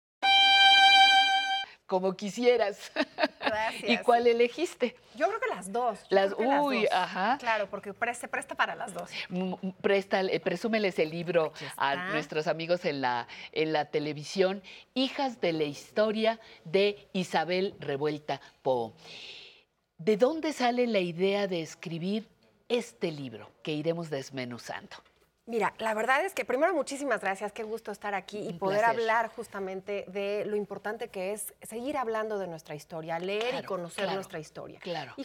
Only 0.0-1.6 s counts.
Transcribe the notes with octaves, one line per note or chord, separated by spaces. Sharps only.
G5 G6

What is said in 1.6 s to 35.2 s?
como quisieras. Gracias. ¿Y cuál elegiste? Yo creo que las dos. yo Las- uy, dos. ajá. Claro, porque se presta para las dos. M- m- Préstale, presúmeles el libro a nuestros amigos en la, en la televisión, Hijas de la Historia de Isabel Revuelta Poe. ¿De dónde sale la idea de escribir este libro que iremos desmenuzando? Mira, la verdad es que primero muchísimas gracias, qué gusto estar aquí y Un poder placer. hablar justamente de lo importante que es seguir hablando de nuestra historia, leer y conocer claro, nuestra historia. claro. Y